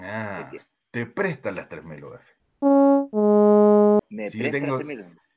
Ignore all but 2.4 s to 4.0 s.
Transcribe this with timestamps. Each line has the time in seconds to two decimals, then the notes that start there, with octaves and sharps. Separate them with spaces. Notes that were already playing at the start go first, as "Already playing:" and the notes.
2.63 C#4
3.15 G#3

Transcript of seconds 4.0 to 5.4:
Me si prestan las 3.000 UF.